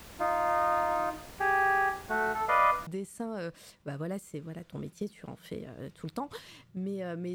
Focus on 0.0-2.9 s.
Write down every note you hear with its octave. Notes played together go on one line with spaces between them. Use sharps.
D#4 F4
G4 G#4
A3 F#4
A4
B4 D5 D#5 F5